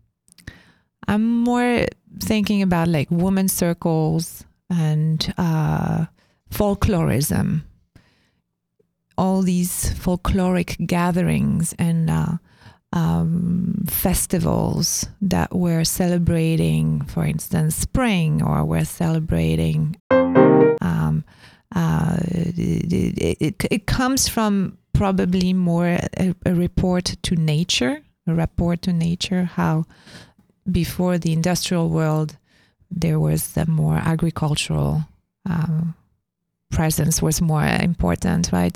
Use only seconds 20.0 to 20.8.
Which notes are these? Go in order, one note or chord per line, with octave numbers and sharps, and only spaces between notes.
F2 C5
C3 D#3 G3 A#3 C5
A#4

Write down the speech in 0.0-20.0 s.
I'm more thinking about like woman circles and uh, folklorism, all these folkloric gatherings and uh, um, festivals that we're celebrating, for instance, spring, or we're celebrating.